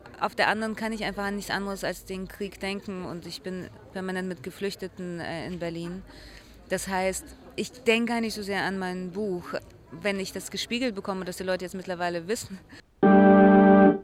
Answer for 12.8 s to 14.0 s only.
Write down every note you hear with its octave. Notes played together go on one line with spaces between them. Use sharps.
G3 A3 D4 G4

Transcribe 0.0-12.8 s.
auf der anderen kann ich einfach an nichts anderes als den Krieg denken und ich bin permanent mit Geflüchteten äh, in Berlin. Das heißt, ich denke gar nicht so sehr an mein Buch. Wenn ich das gespiegelt bekomme, dass die Leute jetzt mittlerweile wissen,